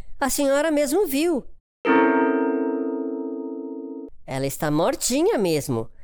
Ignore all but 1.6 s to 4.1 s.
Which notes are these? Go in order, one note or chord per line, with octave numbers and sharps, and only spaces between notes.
C4 C#4 E4 A4 A#4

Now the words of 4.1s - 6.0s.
Ela está mortinha mesmo.